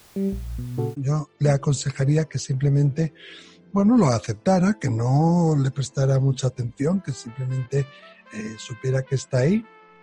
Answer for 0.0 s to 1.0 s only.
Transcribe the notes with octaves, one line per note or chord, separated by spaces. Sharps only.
G3
A#1
B2
A#2 C#3 F#4 A4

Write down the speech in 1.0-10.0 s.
Yo le aconsejaría que simplemente, bueno, lo aceptara, que no le prestara mucha atención, que simplemente eh, supiera que está ahí,